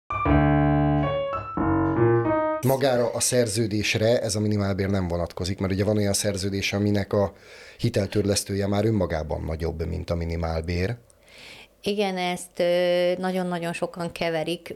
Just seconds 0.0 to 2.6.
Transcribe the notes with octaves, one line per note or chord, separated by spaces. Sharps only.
D6
D2
C#5
E6
F#1
A#2
D#4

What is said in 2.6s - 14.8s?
magára a szerződésre ez a minimálbér nem vonatkozik, mert ugye van olyan szerződés, aminek a hiteltörlesztője már önmagában nagyobb, mint a minimálbér. Igen, ezt nagyon-nagyon sokan keverik.